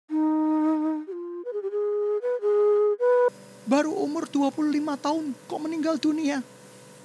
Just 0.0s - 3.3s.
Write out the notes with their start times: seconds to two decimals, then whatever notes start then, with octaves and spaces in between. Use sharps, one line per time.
0.10 D#4
1.07 G4
1.12 F4
1.45 B4
1.53 G#4
1.62 G4
1.71 G#4
2.22 B4
2.41 G#4
2.99 B4